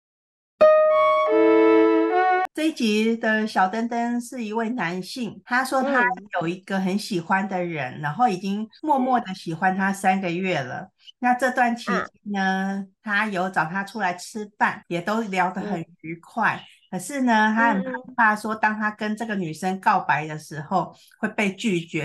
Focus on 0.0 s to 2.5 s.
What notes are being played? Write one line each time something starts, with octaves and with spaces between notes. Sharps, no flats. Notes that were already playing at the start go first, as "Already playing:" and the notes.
D#5
C#6
E4 A4
F#4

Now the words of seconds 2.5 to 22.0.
这一集的小灯灯是一位男性，他说他有一个很喜欢的人，然后。然后已经默默的喜欢他三个月了。那这段期间呢，他有找他出来吃饭，也都聊得很愉快。可是呢，他很怕说，当他跟这个女生告白的时候会被拒绝。